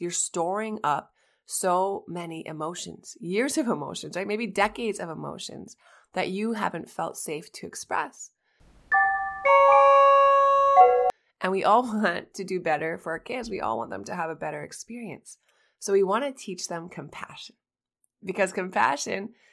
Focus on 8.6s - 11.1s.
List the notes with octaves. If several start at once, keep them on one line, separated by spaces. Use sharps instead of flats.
G5 D6 A6
C#5 A#5 C#7
G#5 D6 D7
B4 F#5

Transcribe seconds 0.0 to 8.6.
You're storing up so many emotions, years of emotions, right? Maybe decades of emotions that you haven't felt safe to express.